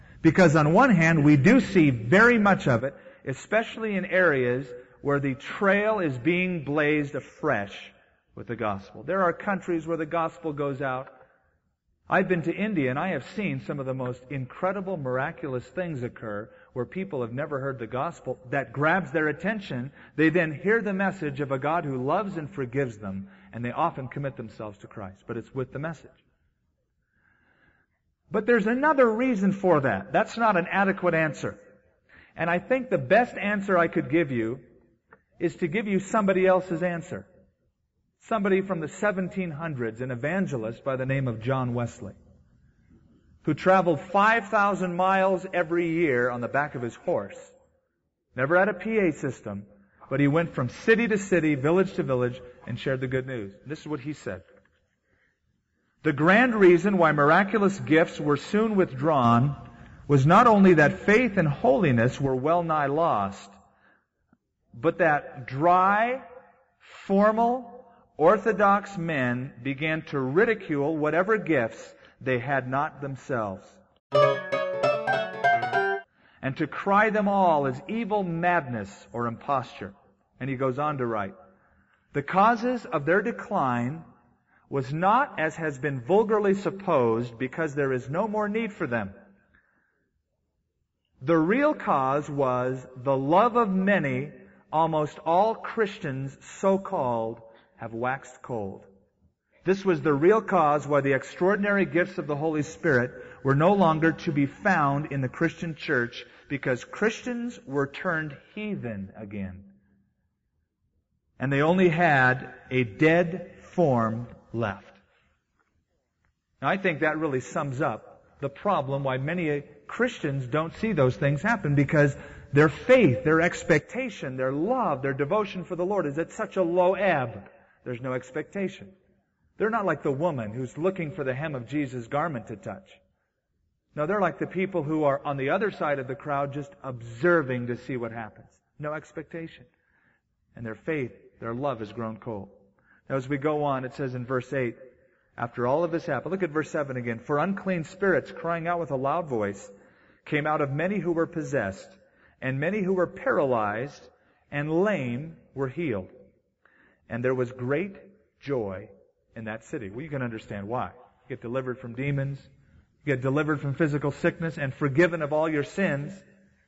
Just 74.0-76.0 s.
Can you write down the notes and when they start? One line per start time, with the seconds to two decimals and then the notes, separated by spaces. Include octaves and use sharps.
74.12 C#3 D5
74.22 C#5 D#5
74.33 F#3
74.52 F#3 C#5 D#5
74.73 A3
74.83 D5 E5
74.93 A3
75.07 G5
75.13 F#3 E5 F#5
75.33 A3
75.44 F5 G5
75.53 A#2
75.62 F#5
75.73 G3 F5 G5